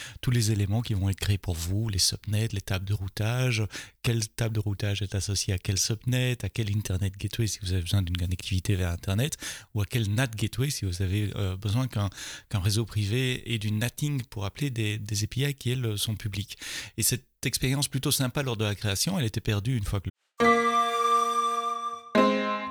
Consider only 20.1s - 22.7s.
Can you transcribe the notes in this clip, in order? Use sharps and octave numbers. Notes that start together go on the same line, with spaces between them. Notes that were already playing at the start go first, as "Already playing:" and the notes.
A#3 D6 B6
G#3 C4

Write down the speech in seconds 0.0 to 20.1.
tous les éléments qui vont être créés pour vous, les subnets, les tables de routage, quelle table de routage est associée à quel subnet, à quel Internet Gateway si vous avez besoin d'une connectivité vers Internet, ou à quel NAT Gateway si vous avez euh, besoin qu'un réseau privé et du NATing pour appeler des, des API qui, elles, sont publiques. Et cette expérience plutôt sympa lors de la création, elle était perdue une fois que